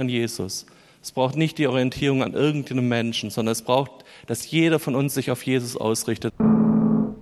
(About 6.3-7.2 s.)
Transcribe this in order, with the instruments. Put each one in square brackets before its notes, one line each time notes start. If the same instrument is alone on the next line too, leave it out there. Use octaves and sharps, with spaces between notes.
[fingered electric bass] C3 E3 G#3 A3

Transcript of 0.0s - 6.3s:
an Jesus. Es braucht nicht die Orientierung an irgendeinem Menschen, sondern es braucht, dass jeder von uns sich auf Jesus ausrichtet